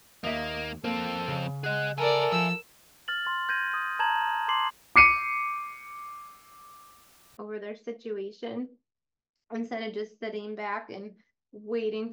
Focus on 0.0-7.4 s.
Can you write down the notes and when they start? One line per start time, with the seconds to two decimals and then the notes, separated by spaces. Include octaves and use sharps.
0.24 D#2 A#3 D#5 E5
0.84 F2 A#3 C4 A4
1.28 C#3
1.64 G#4 D#5 F#5
1.98 A4 A#4 D5 E5 G#5
2.32 F3 E6
3.08 F6 A6 F#7
3.25 C6 A6
3.49 G6 G#6 A#6 D#7
3.74 D#6
3.99 A5 A#5 G#6 E7 F#7
4.48 A5 C6 D6 C7 F#7
4.96 D6 C7 C#7 D#7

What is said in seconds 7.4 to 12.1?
over their situation instead of just sitting back and waiting